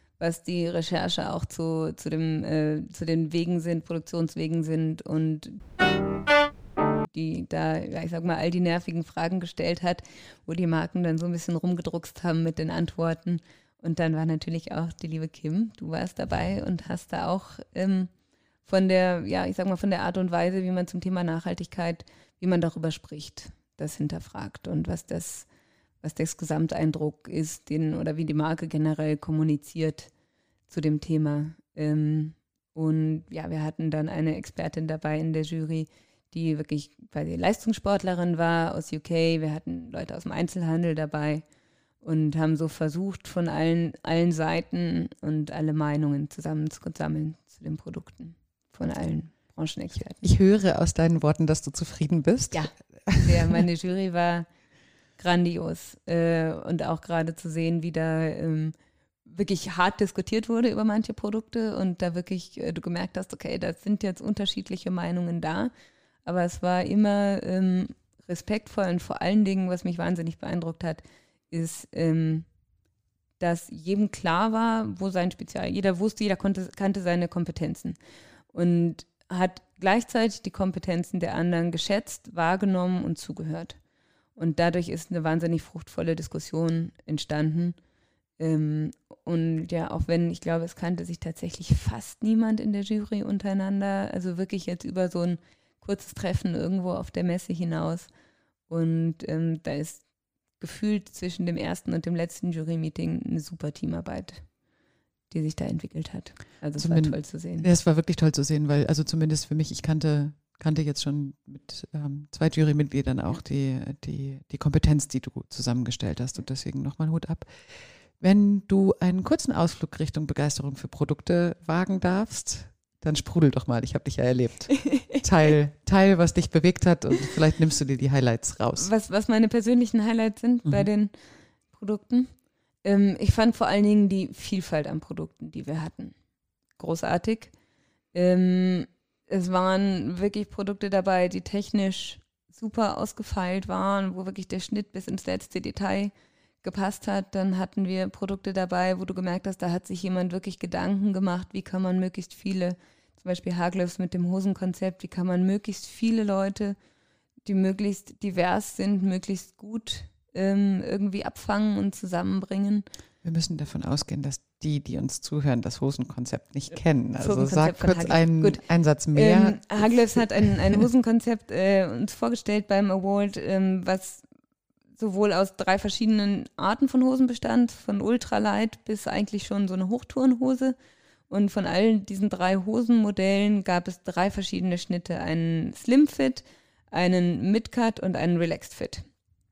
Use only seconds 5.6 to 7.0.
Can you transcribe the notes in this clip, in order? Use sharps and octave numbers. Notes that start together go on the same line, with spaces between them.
F#2 D#3 G3 F#4
D4
D3 A3 D#4 G4